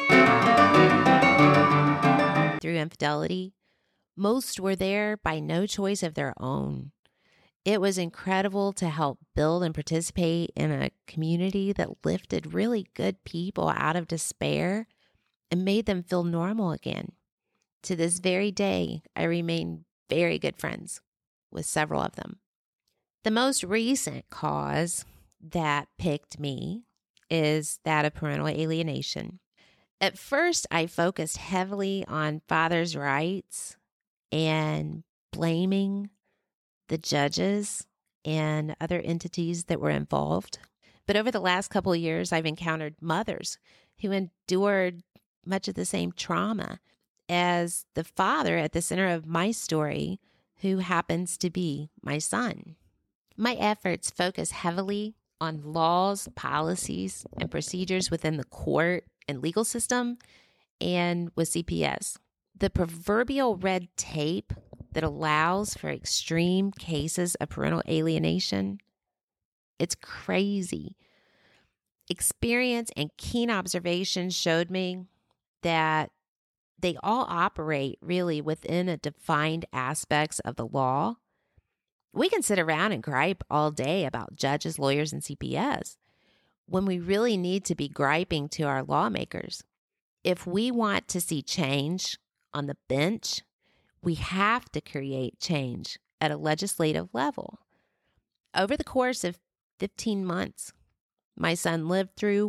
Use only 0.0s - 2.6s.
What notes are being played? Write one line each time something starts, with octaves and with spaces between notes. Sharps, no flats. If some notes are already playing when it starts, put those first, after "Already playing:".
Already playing: C#5
F#3 A3 C4
A#2
G3 A#3
G2 D5
D#3 F#3 B3
G2
E3 G3 C4
F2 C#5
D3 F#3 D5
G2 D5
D3 G3
F2
D3 F3 A3 C4
G2 D5
D#3 G#3 C4